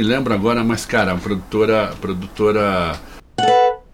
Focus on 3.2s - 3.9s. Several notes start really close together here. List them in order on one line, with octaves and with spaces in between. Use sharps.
F#5 A4 B4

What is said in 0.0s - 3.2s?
lembro agora, mas cara, a produtora, produtora